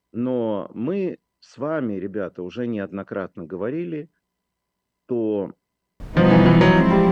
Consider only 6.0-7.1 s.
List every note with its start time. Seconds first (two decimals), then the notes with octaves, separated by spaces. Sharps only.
6.16 B2 F3 G3 B3 D#4
6.31 E3
6.46 E3
6.61 F#3
6.76 F3 G#3 C4 E4
6.90 G3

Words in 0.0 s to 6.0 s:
Но мы с вами, ребята, уже неоднократно говорили, что